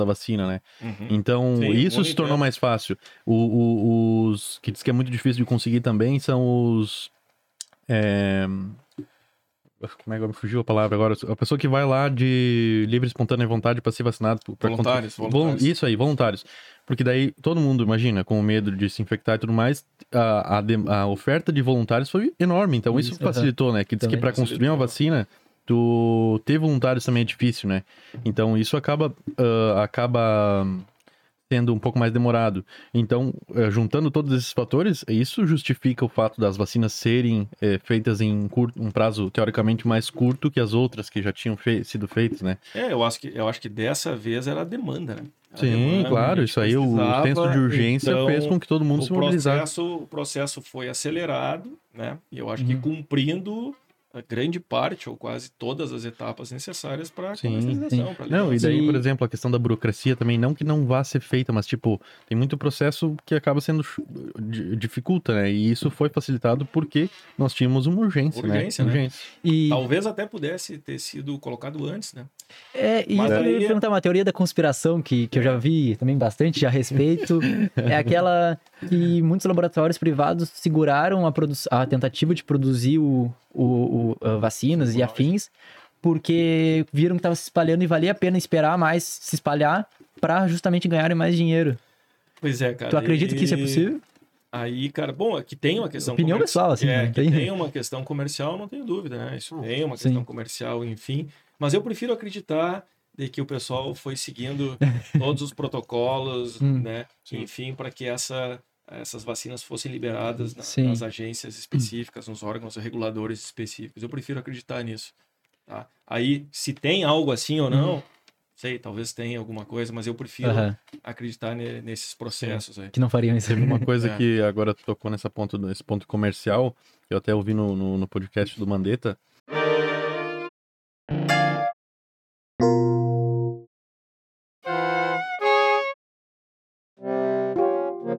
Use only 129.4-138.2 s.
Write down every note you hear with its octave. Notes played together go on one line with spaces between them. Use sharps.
D3 D#3 G4 A#4 D5 D#5
F4
D3 F3
D5 F5 G#5
B2 F4 A#4
E3 F4 C5 F#5
G#4 C#5
C3 G3
C#4 F4 G4
C#3 F3 A#3